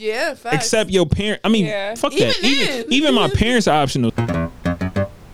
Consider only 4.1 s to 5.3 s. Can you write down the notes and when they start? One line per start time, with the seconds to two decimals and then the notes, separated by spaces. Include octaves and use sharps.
4.18 A#2
4.28 F2
4.34 E2
4.65 F2
4.81 F#2
4.96 G2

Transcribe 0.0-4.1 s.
yeah, facts. Except your parent. I mean, Yeah. fuck Even that. Even then. even my parents are optional.